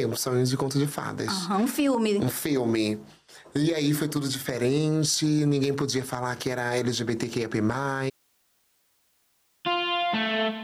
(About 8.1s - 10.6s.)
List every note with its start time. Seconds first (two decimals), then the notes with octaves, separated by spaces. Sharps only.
9.66 F4
10.14 A3